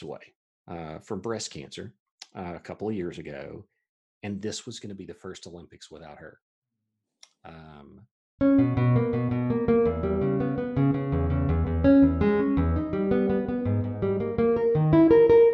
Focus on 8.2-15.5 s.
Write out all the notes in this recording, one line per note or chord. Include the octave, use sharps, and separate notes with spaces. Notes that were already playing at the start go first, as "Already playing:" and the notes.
C#4
B2
B2
A#3
B2
B2
A#3
A#3
E2
G3
C#3
B3
B3
C#3
C#3
E2
C#3
E2
E2
C#4
E2
G#3
C#4
E2
D#4
G3
B3
B3
B3
G#2
G#2
G3
A#3
A#3
A#4
D#3
E4
A#4
A#4